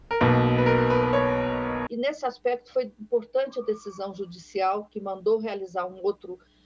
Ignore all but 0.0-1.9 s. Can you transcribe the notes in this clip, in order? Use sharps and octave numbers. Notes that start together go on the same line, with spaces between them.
A#4
B1 B2 A#3 B4
B4
A#4
B4
B4
C#5